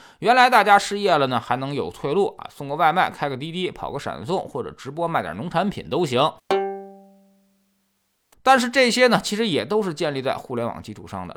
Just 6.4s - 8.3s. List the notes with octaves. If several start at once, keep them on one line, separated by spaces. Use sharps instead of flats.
G3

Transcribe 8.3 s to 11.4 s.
但是这些呢，其实也都是建立在互联网基础上的。